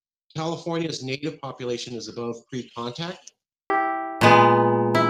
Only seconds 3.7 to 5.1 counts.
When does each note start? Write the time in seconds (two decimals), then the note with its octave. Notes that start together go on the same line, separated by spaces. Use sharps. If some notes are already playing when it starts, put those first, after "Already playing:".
Already playing: E4 G4
4.21 A#2 G#3 B3
4.95 E4